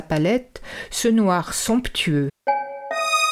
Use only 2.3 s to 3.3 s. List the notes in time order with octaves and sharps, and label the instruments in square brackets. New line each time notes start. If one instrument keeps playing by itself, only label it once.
[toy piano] C#5 G#5
[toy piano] E5 [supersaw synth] D#6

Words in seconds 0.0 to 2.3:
palette, ce noir somptueux,